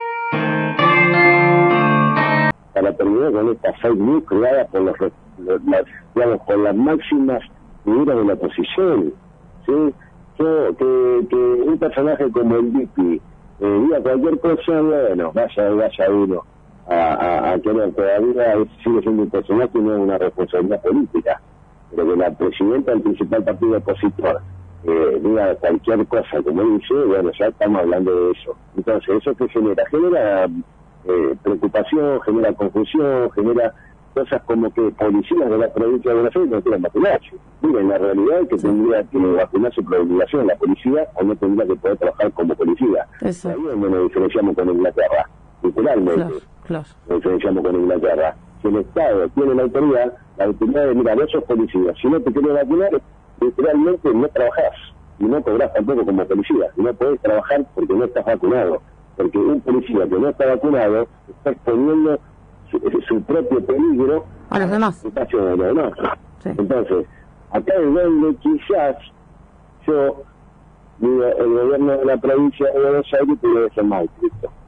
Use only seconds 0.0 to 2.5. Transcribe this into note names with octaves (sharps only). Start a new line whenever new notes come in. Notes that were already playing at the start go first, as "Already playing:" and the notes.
Already playing: A#4
D#3 A3 C4
D3 F3 C4 D5
C5
F4
D3 F3 C4
D3 A3 C4
D3 A3 C4 D#4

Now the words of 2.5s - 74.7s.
para terminar con esta fake news creada por los, digamos, por las máximas figuras de la oposición. ¿sí? que, que un personaje como el Dipi eh, diga cualquier cosa, bueno, vaya, vaya uno a, a, querer todavía sigue siendo un personaje y no es una responsabilidad política. Pero que la presidenta del principal partido opositor eh, diga cualquier cosa, como dice, bueno, ya estamos hablando de eso. Entonces, ¿eso que genera? Genera eh, preocupación, genera confusión, genera cosas como que policías de la provincia de Buenos Aires no quieren vacunarse. Miren, la realidad es que tendría que vacunarse por obligación la policía o no tendría que poder trabajar como policía. Eso. Ahí es donde nos diferenciamos con Inglaterra, literalmente. Claro, Nos diferenciamos con Inglaterra. Si el Estado tiene la autoridad, la autoridad de, mira, vos sos policía, si no te quieres vacunar, literalmente no trabajás y no cobrás tampoco como policía. Y no podés trabajar porque no estás vacunado. Porque un policía que no está vacunado está exponiendo su, propio peligro a los demás. Entonces, acá es donde quizás yo digo, el gobierno de la provincia de Buenos Aires puede ser más estricto